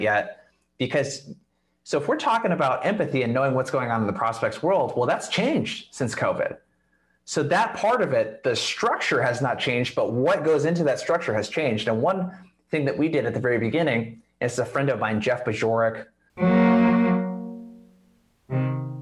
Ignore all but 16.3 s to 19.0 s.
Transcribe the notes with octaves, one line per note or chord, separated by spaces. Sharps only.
F#3 A#3
C3 D#3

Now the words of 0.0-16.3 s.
yet, because so if we're talking about empathy and knowing what's going on in the prospects world, well, that's changed since COVID. So that part of it, the structure has not changed, but what goes into that structure has changed. And one thing that we did at the very beginning is a friend of mine, Jeff Bajorek,